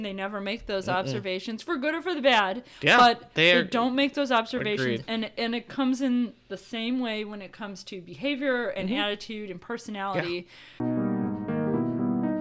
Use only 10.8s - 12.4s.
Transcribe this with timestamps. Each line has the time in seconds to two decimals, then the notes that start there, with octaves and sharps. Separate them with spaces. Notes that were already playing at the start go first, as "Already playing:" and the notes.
Already playing: B2 D#4
10.97 G3 A#3
11.22 G#2
11.48 D#3 A#3
11.67 G4
11.73 B2 E4
11.99 G3 B3 E4
12.23 D#4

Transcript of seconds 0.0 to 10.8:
They never make those observations for good or for the bad. Yeah, but they they, don't make those observations, Agreed. and and it comes in the same way when it comes to behavior and Mm-hmm. attitude and personality.